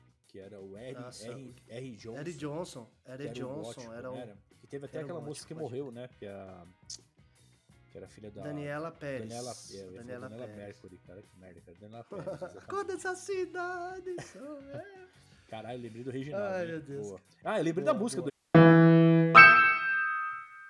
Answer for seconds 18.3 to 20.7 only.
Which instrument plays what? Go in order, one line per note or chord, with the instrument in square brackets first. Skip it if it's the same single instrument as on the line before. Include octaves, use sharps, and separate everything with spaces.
[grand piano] E3
D#6 E6 G6 C#7 E7